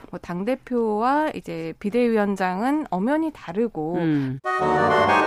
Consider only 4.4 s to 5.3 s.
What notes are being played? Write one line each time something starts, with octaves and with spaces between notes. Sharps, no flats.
F#4 D#5
D#2 D3 F#3 F#4
G2 A#3 D5
G2 A3 D4 F#4 C6
D#4 G4 C5 C#5 G#5 C#6